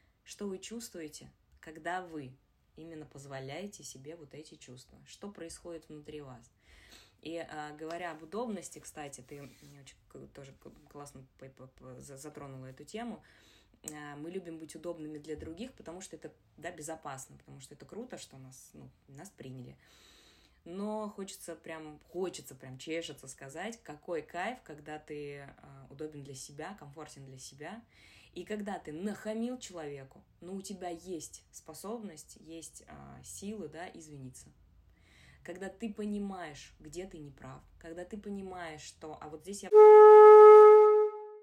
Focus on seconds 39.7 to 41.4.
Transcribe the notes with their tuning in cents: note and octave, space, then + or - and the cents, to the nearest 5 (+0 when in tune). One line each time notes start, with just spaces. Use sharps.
G#4 +45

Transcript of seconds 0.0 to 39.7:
что вы чувствуете, когда вы именно позволяете себе вот эти чувства, что происходит внутри вас. И а, говоря об удобности, кстати, ты очень тоже классно затронула эту тему. А, мы любим быть удобными для других, потому что это да, безопасно, потому что это круто, что нас, ну, нас приняли. но хочется прям, хочется прям чешется сказать, какой кайф, когда ты э, удобен для себя, комфортен для себя, и когда ты нахамил человеку, но у тебя есть способность, есть э, силы, да, извиниться. Когда ты понимаешь, где ты не прав, когда ты понимаешь, что, а вот здесь я